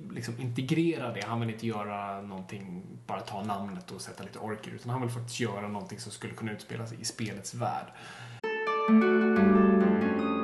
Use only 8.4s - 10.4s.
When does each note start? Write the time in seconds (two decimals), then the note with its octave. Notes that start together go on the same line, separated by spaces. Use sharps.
8.43 A4
8.67 D5
8.88 A3
9.01 F#4
9.21 F#4
9.36 G2
9.55 A4
9.80 F2
10.01 C#4
10.19 D#6